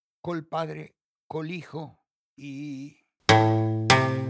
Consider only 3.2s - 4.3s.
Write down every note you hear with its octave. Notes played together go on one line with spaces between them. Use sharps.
A2
C3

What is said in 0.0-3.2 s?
col padre, col hijo y